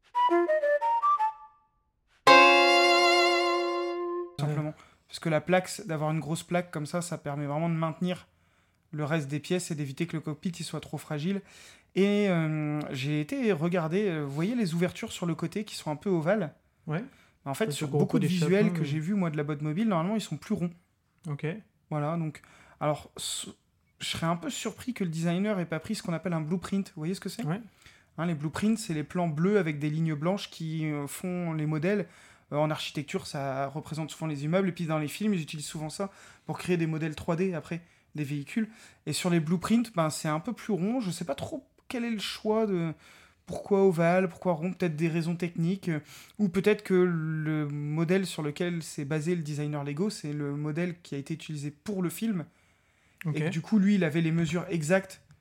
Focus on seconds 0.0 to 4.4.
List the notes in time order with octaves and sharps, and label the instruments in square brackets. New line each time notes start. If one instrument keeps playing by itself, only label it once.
[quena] B5
F4
D#5
D5
A#5
D6
A5
[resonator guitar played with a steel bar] C#4 [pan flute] F4 [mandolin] C5 [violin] F5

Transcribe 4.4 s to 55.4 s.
simplement. Parce que la plaque, d'avoir une grosse plaque comme ça, ça permet vraiment de maintenir le reste des pièces et d'éviter que le cockpit il soit trop fragile. Et j'ai été regarder, vous voyez les ouvertures sur le côté qui sont un peu ovales? Ouais, En fait, sur beaucoup de visuels que j'ai vus moi de la boîte mobile, normalement ils sont plus ronds. ok. Voilà, donc, alors, je serais un peu surpris que le designer ait pas pris ce qu'on appelle un blueprint. Vous voyez ce que c'est? Ouais. Hein, Les blueprints, c'est les plans bleus avec des lignes blanches qui euh, font les modèles. Euh, en architecture, ça représente souvent les immeubles, et puis dans les films, ils utilisent souvent ça pour créer des modèles 3D après des véhicules. Et sur les blueprints, ben, c'est un peu plus rond. Je sais pas trop quel est le choix de pourquoi ovale, pourquoi rond, peut-être des raisons techniques, euh, ou peut-être que le modèle sur lequel s'est basé le designer Lego, c'est le modèle qui a été utilisé pour le film, et que du coup, lui, il avait les mesures exactes